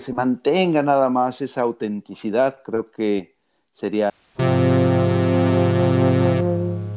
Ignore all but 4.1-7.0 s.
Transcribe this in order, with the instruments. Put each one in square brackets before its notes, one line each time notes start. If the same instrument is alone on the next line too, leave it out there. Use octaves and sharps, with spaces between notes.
[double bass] G#2 [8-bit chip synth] C3 [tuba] F3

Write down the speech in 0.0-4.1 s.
se mantenga nada más esa autenticidad, creo que sería